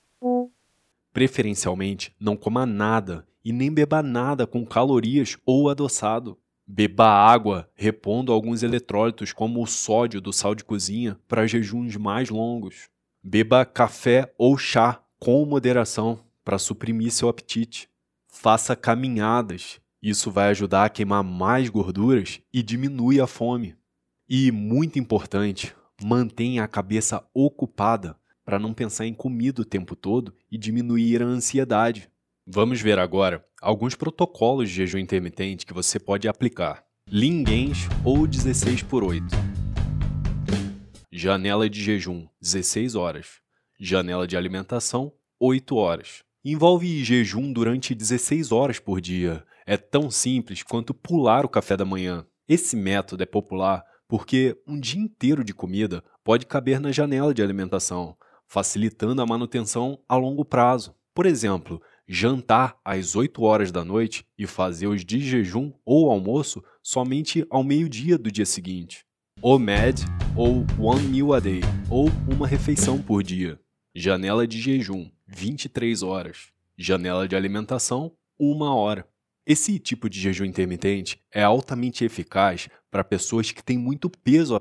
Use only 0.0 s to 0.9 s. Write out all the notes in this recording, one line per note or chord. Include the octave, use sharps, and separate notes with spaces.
B3